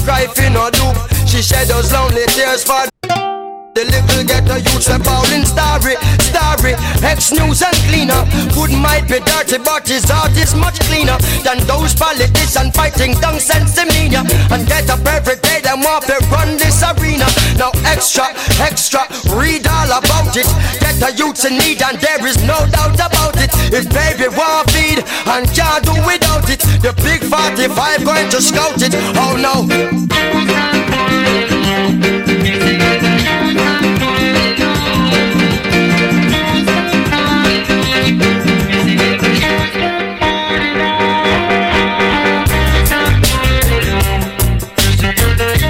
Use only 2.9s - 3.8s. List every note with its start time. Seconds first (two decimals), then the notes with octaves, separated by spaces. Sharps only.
3.04 F#4
3.10 F4
3.16 G4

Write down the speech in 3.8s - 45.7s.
the little ghetto youths that bowling starry, starry. Ex news and cleaner. Food might be dirty, but his heart is much cleaner than those politicians fighting down Sensimania. And get up every day, them want to run this arena. Now extra, extra, read all about it. Get the youths in need, and there is no doubt about it. If baby want feed and can't do without it, the big 45 going to scout it. Oh no. Que se vaya la onda,